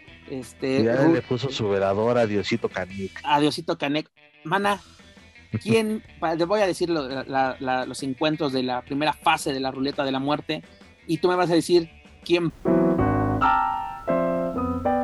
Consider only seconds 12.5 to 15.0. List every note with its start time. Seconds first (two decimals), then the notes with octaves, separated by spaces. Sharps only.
12.65 E3 F#3 B3 C4 E4 F#4
12.98 G#1 D4 F#4
13.41 G5 A5 A#5 D6 E6 F6
14.08 F3 C4 C5 D5 E5
14.54 F2 B3 D#6
14.85 B3 D5 G5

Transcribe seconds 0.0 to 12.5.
Este, ya le puso su velador a Diosito Canek. A Diosito Canek. Mana, ¿Quién, te voy a decir los encuentros de la primera fase de la ruleta de la muerte y tú me vas a decir quién